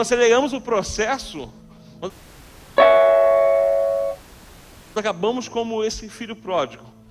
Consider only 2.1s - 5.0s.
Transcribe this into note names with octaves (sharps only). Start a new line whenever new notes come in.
C#5 E5 F#5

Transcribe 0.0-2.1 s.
aceleramos o processo, nós